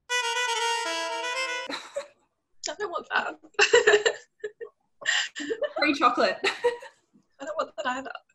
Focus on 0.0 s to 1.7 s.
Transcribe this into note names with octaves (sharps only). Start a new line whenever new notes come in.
B4
A#4
B4
A#4
A4
A#4
E4
A#4
B4
C5
B4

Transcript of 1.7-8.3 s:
I don't want that. Free chocolate. I don't want that either.